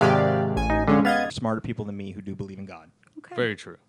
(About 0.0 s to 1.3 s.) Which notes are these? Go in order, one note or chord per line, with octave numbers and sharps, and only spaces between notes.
G#1 C3 G#3 G4 D5 F5
A1 G#5
D#4
F2 D3 G#3 C#4
B3 D#5 F5 G#6 A6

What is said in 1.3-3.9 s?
smarter people than me who do believe in God. Okay. Very true.